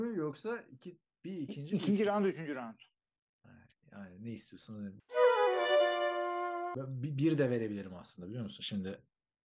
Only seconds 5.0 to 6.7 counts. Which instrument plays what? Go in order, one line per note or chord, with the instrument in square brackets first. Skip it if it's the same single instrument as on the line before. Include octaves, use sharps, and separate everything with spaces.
[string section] B4 [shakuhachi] D#5
[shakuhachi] A#4
G#4
F#4
[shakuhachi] F4 [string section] D5
[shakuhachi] F#4
F4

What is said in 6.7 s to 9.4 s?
Ben bir, bir de verebilirim aslında biliyor musun? Şimdi